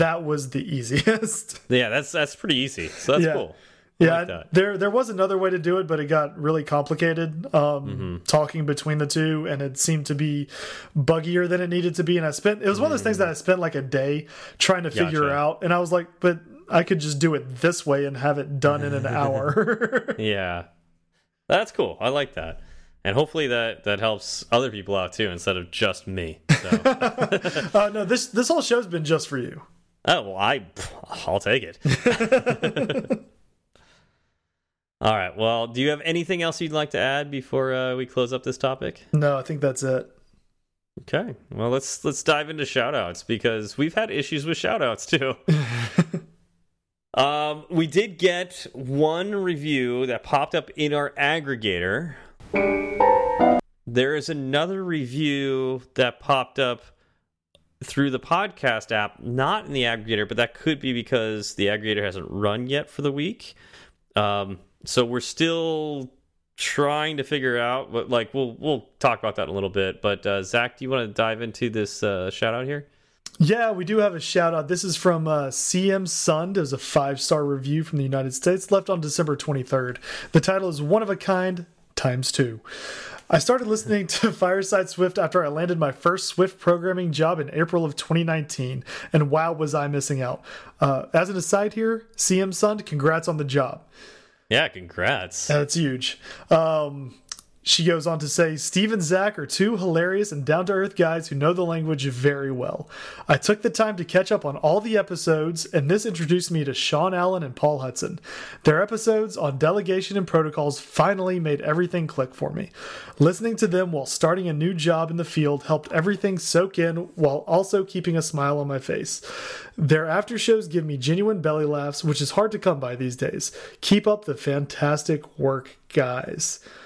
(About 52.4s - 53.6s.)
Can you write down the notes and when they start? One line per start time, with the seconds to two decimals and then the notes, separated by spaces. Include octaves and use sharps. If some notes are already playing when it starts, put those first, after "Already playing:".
52.54 G#3 D4 G4 C#7 D7
53.00 B4 C5 A5 A#5
53.39 B3 E4 D5 D#5 F5 F#5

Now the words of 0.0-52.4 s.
that was the easiest. Yeah, that's that's pretty easy. So that's Yeah. cool. Yeah, like there there was another way to do it, but it got really complicated um, Mm-hmm. talking between the two, and it seemed to be buggier than it needed to be. And I spent it was one of those things that I spent like a day trying to figure Mm. Gotcha. out, and I was like, but I could just do it this way and have it done in an hour. Yeah, that's cool. I like that, and hopefully that that helps other people out too instead of just me. So. uh, no, this this whole show's been just for you. Oh well, I I'll take it. All right. Well, do you have anything else you'd like to add before uh, we close up this topic? No, I think that's it. Okay. Well, let's let's dive into shoutouts because we've had issues with shoutouts too. um, we did get one review that popped up in our aggregator.